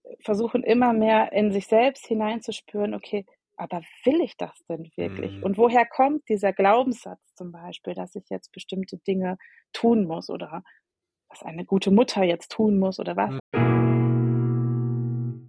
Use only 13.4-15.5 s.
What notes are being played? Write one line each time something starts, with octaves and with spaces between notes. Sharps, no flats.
B2 A#3 E4 F#4 G#4 A#4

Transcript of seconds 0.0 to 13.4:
versuchen, immer mehr in sich selbst hineinzuspüren, okay, aber will ich das denn wirklich? Mhm. Und woher kommt dieser Glaubenssatz zum Beispiel, dass ich jetzt bestimmte Dinge tun muss oder was eine gute Mutter jetzt tun muss oder was mhm.